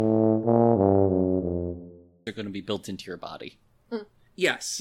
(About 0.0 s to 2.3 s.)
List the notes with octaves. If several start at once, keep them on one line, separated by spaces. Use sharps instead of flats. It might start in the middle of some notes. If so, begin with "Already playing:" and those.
Already playing: A2
A#2
G2
F#2
F2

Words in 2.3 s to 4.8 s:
are going to be built into your body. yes.